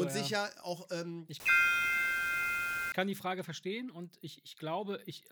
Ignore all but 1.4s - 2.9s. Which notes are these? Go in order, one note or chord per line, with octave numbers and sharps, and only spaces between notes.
F6 G6 C7 D#7 E7